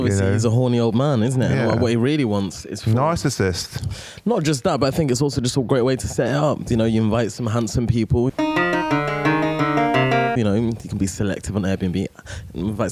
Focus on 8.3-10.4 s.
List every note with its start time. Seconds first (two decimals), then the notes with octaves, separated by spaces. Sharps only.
8.39 D#4
8.56 F3
8.73 D#4
8.91 D3
9.07 G#3
9.25 D#3
9.42 D#4
9.59 D3
9.77 A#3
9.94 C3
10.11 A#3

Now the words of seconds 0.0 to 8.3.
obviously You know? he's a horny old man, isn't it? Yeah. what- what he really wants is for Narcissist. not just that, but think it's also just a great way to set it up. You know, you invite some handsome people.